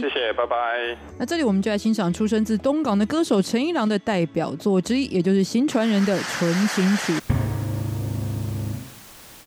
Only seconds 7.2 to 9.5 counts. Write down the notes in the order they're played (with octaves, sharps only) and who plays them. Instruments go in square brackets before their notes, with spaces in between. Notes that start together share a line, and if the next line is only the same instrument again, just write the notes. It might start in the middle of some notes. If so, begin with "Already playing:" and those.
[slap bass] D2 G#2 C3 A#3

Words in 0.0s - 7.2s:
谢谢，拜拜。那这里我们就来欣赏出生自东港的歌手陈一郎的代表作之一，也就是新传人的《纯情曲》。